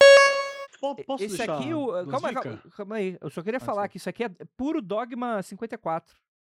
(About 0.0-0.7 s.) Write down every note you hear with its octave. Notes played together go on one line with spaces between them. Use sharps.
C#5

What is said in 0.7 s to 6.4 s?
Po- Posso Esse deixar aqui, o... calma, calma, calma aí. Eu só queria Ah, falar sim. que isso aqui é puro dogma 54.